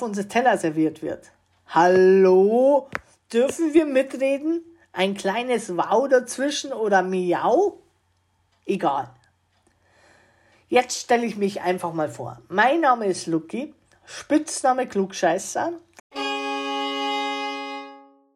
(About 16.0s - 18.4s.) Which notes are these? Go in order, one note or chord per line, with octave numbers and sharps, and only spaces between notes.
C#4 G#4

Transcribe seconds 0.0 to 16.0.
unsere Teller serviert wird. Hallo? Dürfen wir mitreden? Ein kleines Wow dazwischen oder Miau? Egal. Jetzt stelle ich mich einfach mal vor. Mein Name ist Lucky, Spitzname Klugscheißer,